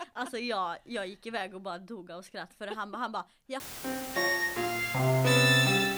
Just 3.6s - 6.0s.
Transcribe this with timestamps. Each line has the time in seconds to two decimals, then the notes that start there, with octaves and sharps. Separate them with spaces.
3.84 C4
4.16 F3 C#5 A#6
4.56 A#2 F5
4.94 C3
5.24 B3 C#4 E6 A6
5.65 C#3 G3 G4